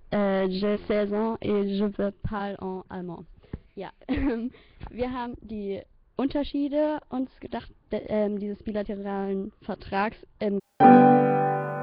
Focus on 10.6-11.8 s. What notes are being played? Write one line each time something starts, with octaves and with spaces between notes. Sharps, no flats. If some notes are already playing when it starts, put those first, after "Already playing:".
D3 G3 B3 G5